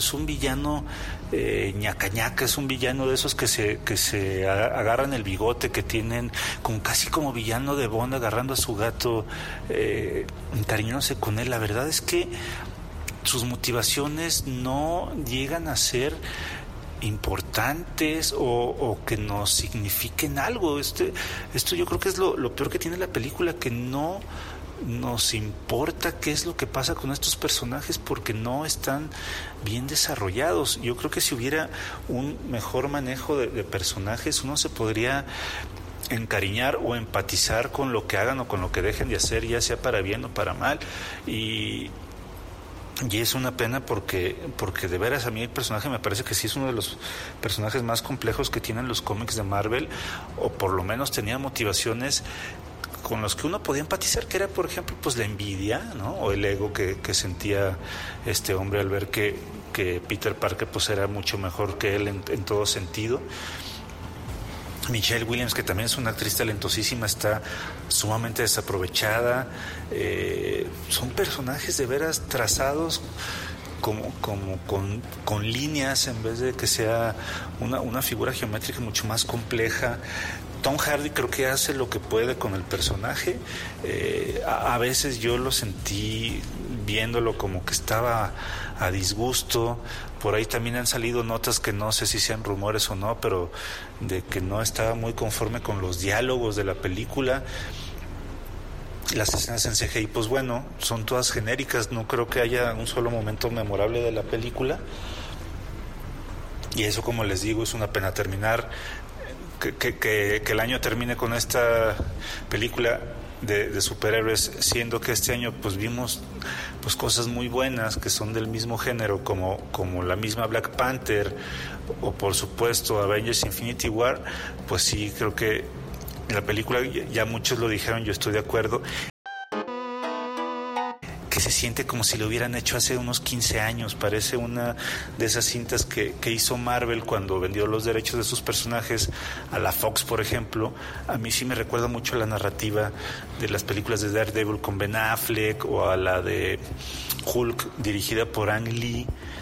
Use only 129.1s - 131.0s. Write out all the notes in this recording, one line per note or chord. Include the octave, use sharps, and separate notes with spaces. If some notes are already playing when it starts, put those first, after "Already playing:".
G5
F3 G#3 A3 D#4
B3
D#3 A3 D#5
E3 E4 D5
F#5 G#5 A#5